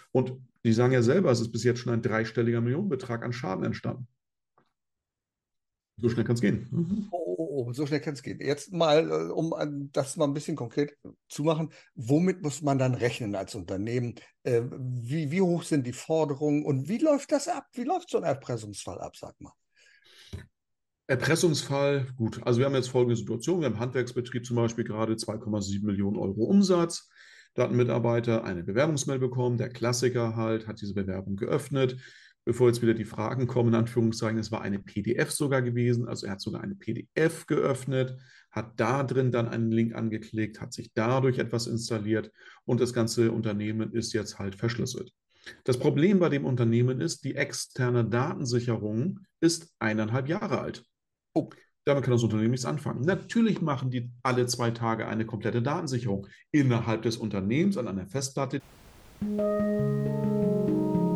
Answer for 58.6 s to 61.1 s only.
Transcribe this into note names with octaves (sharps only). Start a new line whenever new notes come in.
G#3
D#5
G#3
C#3
A4
G#3
F#3
D#4
F3